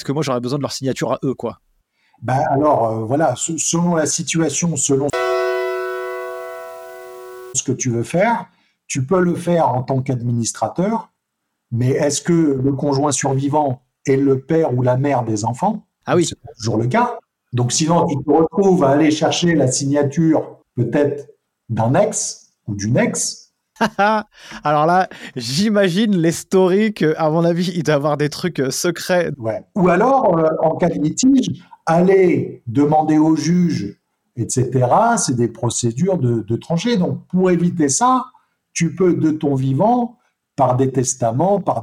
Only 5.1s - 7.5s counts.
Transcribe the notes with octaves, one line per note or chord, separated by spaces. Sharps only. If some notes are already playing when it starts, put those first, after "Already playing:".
F#4 B4 E5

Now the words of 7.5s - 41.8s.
ce que tu veux faire, tu peux le faire en tant qu'administrateur, mais est-ce que le conjoint survivant est le père ou la mère des enfants? Ah oui. C'est toujours le cas. Donc sinon, tu te retrouves à aller chercher la signature peut-être d'un ex ou d'une ex. Alors là, j'imagine les stories que, à mon avis, il doit y avoir des trucs euh, secrets. Ouais. Ou alors, euh, en cas de litige, aller demander au juge, etc. C'est des procédures de, de trancher. Donc, pour éviter ça, tu peux de ton vivant, par des testaments, par